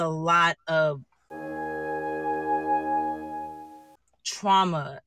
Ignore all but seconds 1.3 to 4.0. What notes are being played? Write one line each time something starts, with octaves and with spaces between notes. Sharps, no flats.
D#2 G#5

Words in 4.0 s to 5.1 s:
trauma